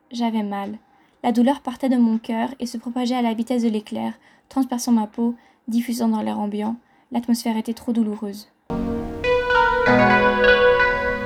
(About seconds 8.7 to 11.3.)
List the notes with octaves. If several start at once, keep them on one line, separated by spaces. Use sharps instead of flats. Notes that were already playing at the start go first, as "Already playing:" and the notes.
Already playing: F#2 D#3 A#3
B4
B4
A#4
B2 G#3 B3 B4
C#5
B4
C#5
B4
B4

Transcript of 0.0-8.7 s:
J'avais mal. La douleur partait de mon cœur et se propageait à la vitesse de l'éclair, transperçant ma peau, diffusant dans l'air ambiant. L'atmosphère était trop douloureuse.